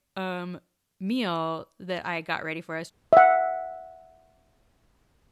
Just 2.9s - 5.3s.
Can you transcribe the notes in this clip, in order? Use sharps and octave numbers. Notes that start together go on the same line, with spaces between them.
E5 F#5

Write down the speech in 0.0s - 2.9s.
um, meal that I got ready for us.